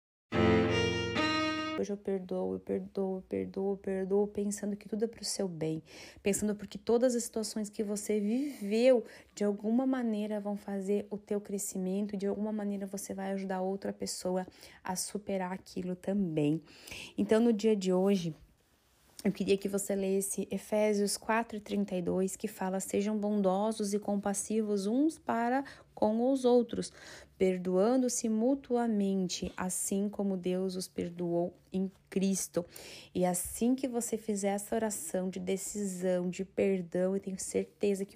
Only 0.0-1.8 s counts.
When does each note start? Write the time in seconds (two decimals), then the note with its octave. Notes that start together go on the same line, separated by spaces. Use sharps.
0.32 F2 A2 C4
0.72 A#4
1.14 D#4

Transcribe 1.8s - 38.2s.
Hoje eu perdoo, eu perdoo, eu perdoo, eu perdoo, pensando que tudo é para o seu bem. Pensando porque todas as situações que você viveu, de alguma maneira, vão fazer o teu crescimento, de alguma maneira você vai ajudar outra pessoa a superar aquilo também. Então, no dia de hoje, eu queria que você lesse Efésios 4:32, que fala: "Sejam bondosos e compassivos uns para com os outros, perdoando-se mutuamente, assim como Deus os perdoou em Cristo". E assim que você fizer essa oração de decisão, de perdão, eu tenho certeza que